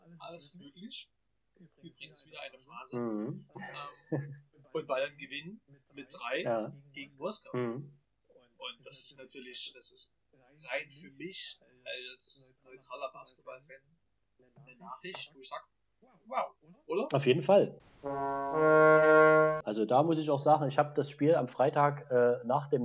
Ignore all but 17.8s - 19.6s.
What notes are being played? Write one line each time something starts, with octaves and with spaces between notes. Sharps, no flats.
C#3
D#3
D#3